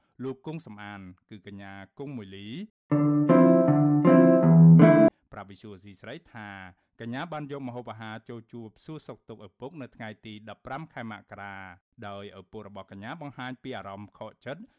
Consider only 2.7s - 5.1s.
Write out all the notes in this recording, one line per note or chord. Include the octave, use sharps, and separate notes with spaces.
D3
F3 C4 E4
D3
F3 C4 E4
E2
D3 A3 E4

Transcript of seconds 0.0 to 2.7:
លោកគង់សំអាន គឺកញ្ញាគង់មួយលី